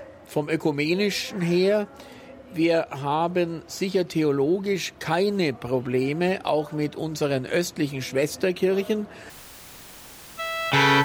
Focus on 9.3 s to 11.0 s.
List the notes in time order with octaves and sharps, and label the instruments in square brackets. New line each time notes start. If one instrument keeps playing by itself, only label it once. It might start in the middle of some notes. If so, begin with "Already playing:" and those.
[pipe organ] E5
[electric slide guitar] C#3 [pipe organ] A4 B4 G6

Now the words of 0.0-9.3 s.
vom ökumenischen her, wir haben sicher theologisch keine Probleme, auch mit unseren östlichen Schwesterkirchen